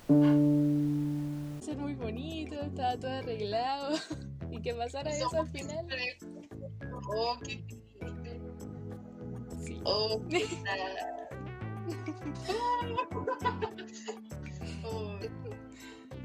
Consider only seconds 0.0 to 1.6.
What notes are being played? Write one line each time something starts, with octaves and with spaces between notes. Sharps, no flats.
D3